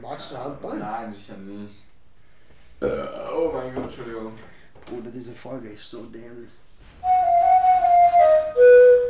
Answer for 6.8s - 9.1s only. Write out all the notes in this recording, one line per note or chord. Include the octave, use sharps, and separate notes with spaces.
F#5
F5
F#5
F#5
F5
F5
D#5
B4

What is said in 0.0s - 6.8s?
Magst du. Handball? Nein, sicher nicht. Äh, oh mein Gott, Entschuldigung. Bruder, diese Folge ist so dämlich.